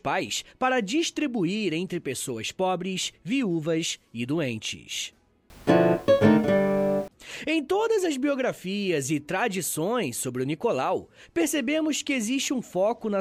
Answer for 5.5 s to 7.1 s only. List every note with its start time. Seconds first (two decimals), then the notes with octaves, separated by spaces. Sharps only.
5.67 B2 D3 F3 E4 F#4
6.08 C#5
6.21 D3 D#3 A3 C4 D#4
6.44 D3 G3